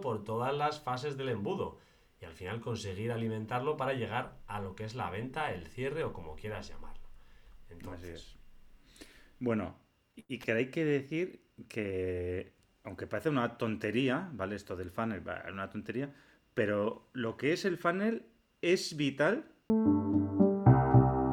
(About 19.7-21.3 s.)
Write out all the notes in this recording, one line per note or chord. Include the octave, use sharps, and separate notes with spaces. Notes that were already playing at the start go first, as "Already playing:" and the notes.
Already playing: A3
G2
G2
G3
C2
C2